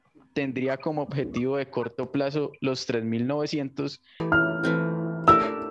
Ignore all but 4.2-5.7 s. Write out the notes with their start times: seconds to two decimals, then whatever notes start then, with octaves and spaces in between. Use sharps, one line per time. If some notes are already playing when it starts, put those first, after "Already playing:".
Already playing: E3 A3 E4 G4
4.32 F6
4.63 E3 A3 C4
5.27 A3 D4 G4 A#4 E6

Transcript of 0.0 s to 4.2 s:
tendría como objetivo de corto plazo los 3.900,